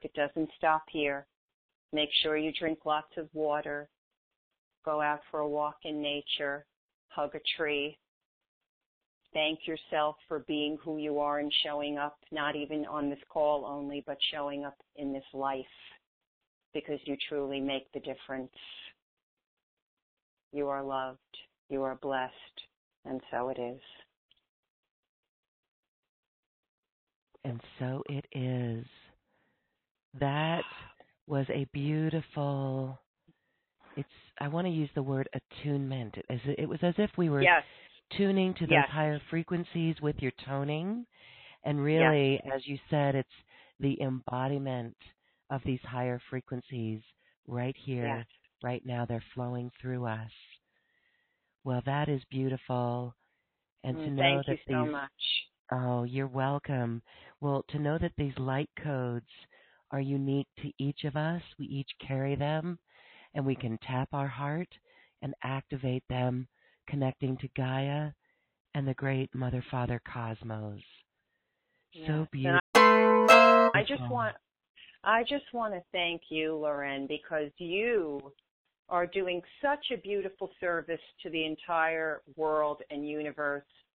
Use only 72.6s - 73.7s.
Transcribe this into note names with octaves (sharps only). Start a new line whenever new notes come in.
A3 B4 C6
A#3 B3 C5 E5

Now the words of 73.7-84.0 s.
And I just want I just want to thank you, Loren, because you are doing such a beautiful service to the entire world and universe